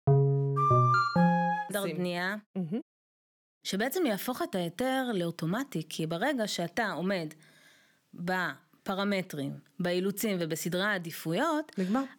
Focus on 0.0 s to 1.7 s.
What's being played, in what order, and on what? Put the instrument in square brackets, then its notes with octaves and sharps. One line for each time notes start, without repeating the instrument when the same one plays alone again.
[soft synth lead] C#3
[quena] D6
[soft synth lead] B2
F6
[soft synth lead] F3 [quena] G#5